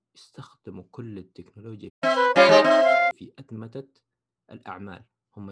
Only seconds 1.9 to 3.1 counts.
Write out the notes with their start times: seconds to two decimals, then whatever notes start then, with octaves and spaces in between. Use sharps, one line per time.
2.03 C4 E5
2.16 B4
2.36 G3 C#4 F4 C#5 F5
2.49 G#3 D#4 G4
2.64 C4 E5
2.84 F5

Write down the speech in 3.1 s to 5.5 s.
في أتمتة الأعمال. هم